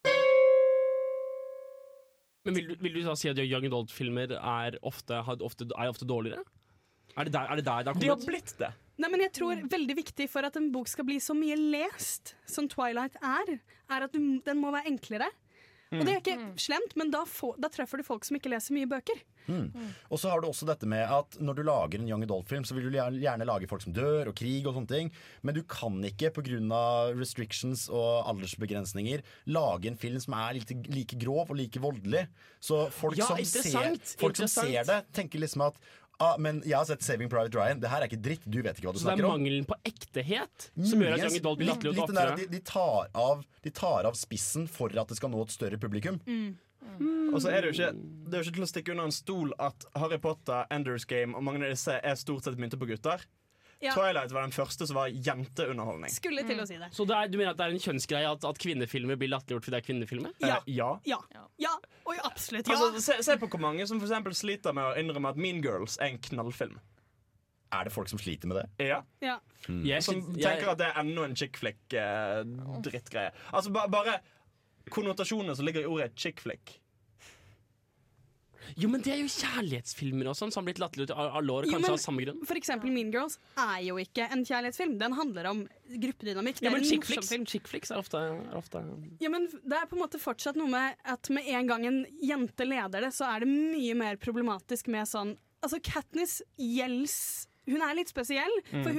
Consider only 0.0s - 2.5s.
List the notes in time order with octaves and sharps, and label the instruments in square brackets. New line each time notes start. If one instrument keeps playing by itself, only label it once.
[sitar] C5 C#5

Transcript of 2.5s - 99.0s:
Men vil, du- vil du da si at young adult-filmer er er ofte dårligere? Er det der er det der det har De har blitt det. Nei, men jeg tror veldig viktig for at en bok skal bli så mye lest som Twilight er, er at du, den må være enklere. Og det er ikke slemt, men da, få, da treffer du folk som ikke leser mye bøker. Mm. Og så har du også dette med at når du lager en young adult-film, så vil du gjerne gjerne lage folk som dør, og krig og sånne ting. Men du kan ikke pga. restrictions og aldersbegrensninger lage en film som er like, like grov og like voldelig. Så folk, Ja, som, ser, folk som ser det, tenker liksom at ah, men jeg har sett 'Saving Private Ryan'. Det her er ikke dritt. Du vet ikke hva du snakker om. Så det er mangelen på ektehet som gjør at young adult blir latterlig de, de, tar av, de tar av spissen for at det skal nå et større publikum. Og så er det jo ikke Det er jo ikke til å stikke under en stol at Harry Potter, Enders Game og mange av disse er stort sett myntet på gutter. Ja. Twilight var den første som var jenteunderholdning. Skulle til å si det. Så det er, du mener at det er en kjønnsgreie at, at kvinnefilmer blir latterliggjort fordi det er kvinnefilmer? Ja. ja. Ja. ja. Oi, absolutt. Ja. Altså, se, se på hvor mange som for sliter med å innrømme at Mean Girls er en knallfilm. Er det folk som sliter med det? Ja. ja. Jeg Som tenker at det er enda en chick flick-drittgreie. altså ba, bare konnotasjonene som ligger i ordet chick flick. Jo, men det er jo kjærlighetsfilmer og sånn som har blitt latterliggjort av Lår, år, Jo, men av samme grunn. For eksempel Mean Girls er jo ikke en kjærlighetsfilm. Den handler om gruppedynamikk. Det Ja, er men en chick flicks, chick flicks er ofte, er ofte Ja, men det er på en måte fortsatt noe med at med en gang en jente leder det, så er det mye mer problematisk med sånn Altså, Katniss gjelds Hun er litt spesiell, for Mm.